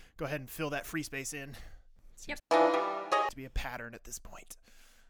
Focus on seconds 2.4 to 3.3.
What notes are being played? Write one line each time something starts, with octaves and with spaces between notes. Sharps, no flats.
E3 F3 D4 D#4
G3
G#4 C#5 D#5